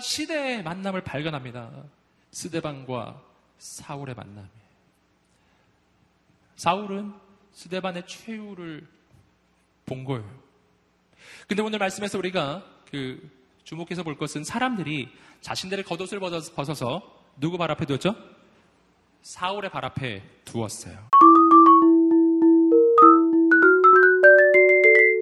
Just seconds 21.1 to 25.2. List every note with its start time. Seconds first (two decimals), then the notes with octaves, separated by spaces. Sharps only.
21.13 C#6
21.21 E4 D6
21.35 D#6
21.51 E4 D6
21.66 C#6
21.82 E4
22.11 E4
22.42 E4
22.72 A#4
22.98 D#6
23.02 E4 E6
23.33 E4
23.51 F#6
23.62 F#4 F6
23.84 E6
23.93 F#4 G6
24.03 F#6
24.23 D5 G6
24.39 A6
24.54 F#4 C7
24.69 C7
24.84 A4 C7
24.95 B6
24.99 C7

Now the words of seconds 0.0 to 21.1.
시대의 만남을 발견합니다. 스데반과 사울의 만남이. 사울은 스데반의 최후를 본 거예요. 근데 오늘 말씀에서 우리가 그 주목해서 볼 것은 사람들이 자신들의 겉옷을 벗어서 누구 발 앞에 두었죠? 사울의 발 앞에 두었어요.